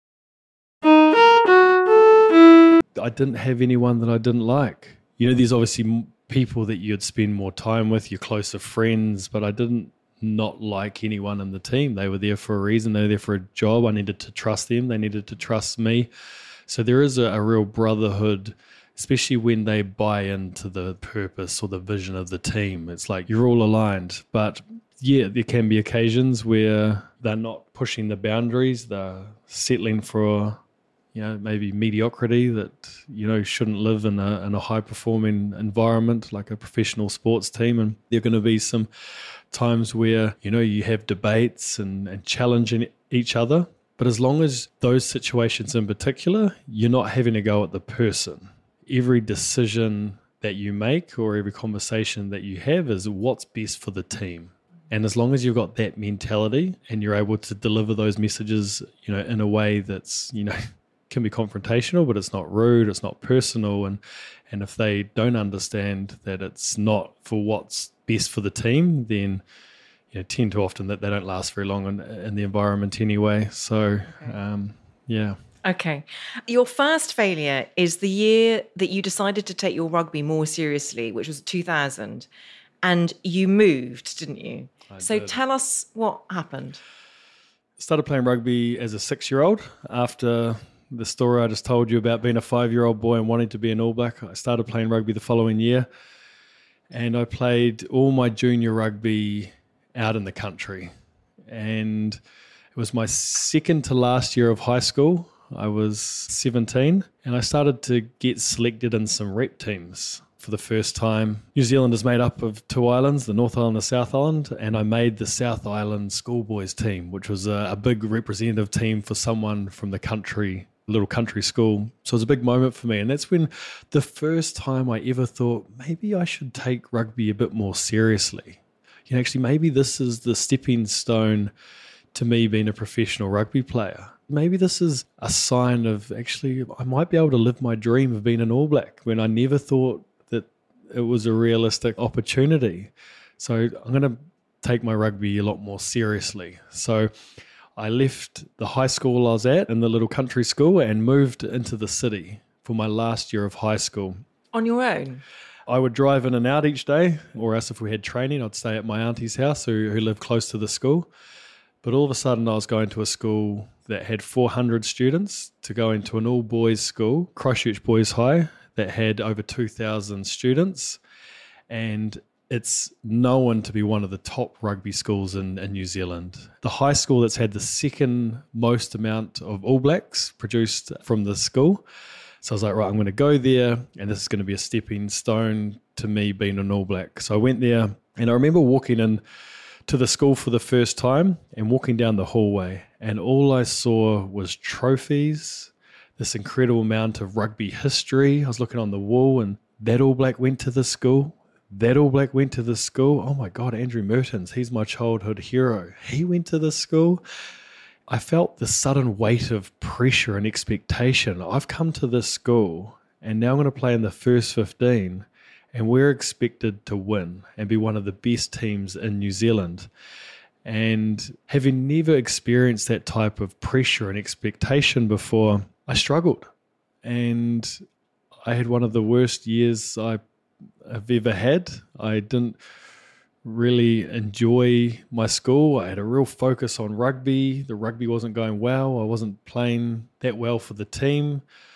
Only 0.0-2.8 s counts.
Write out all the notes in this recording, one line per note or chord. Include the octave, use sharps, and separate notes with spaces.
D#4
A#4
F#4
A4
E4